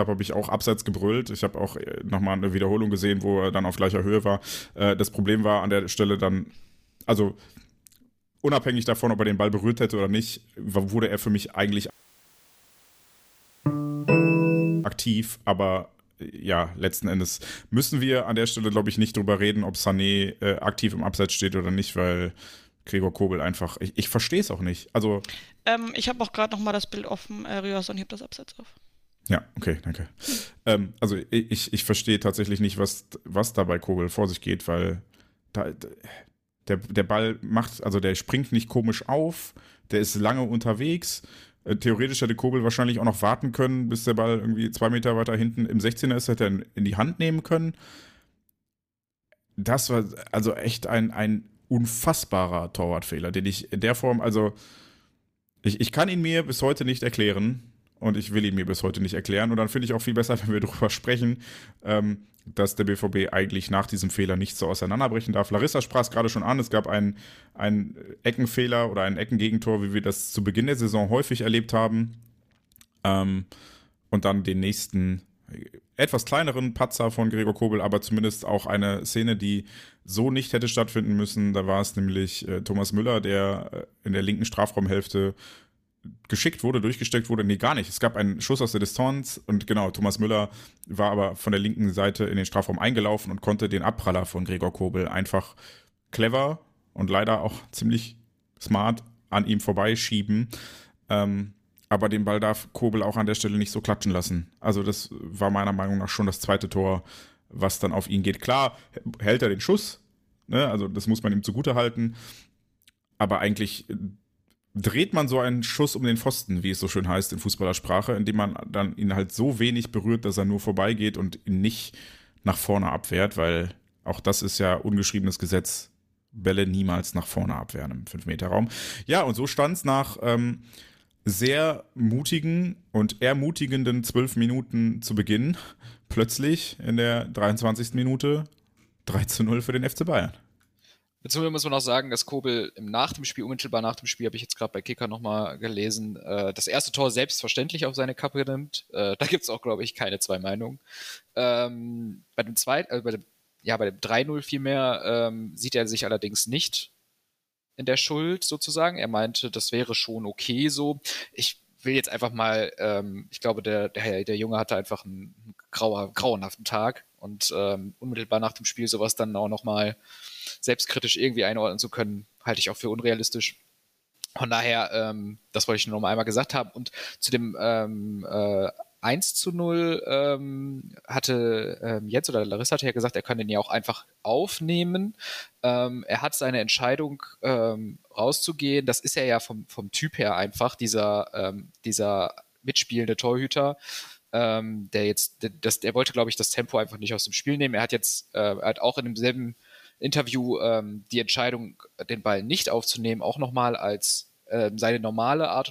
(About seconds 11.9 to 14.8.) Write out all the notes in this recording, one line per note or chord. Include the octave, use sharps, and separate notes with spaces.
D3
D3 E3 G#3 B4 E7